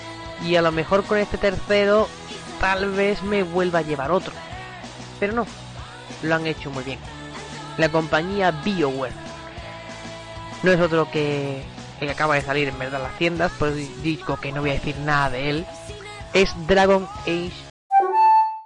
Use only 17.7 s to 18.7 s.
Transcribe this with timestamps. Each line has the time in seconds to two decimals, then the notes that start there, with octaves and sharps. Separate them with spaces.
17.91 G5
18.01 F#4
18.11 A5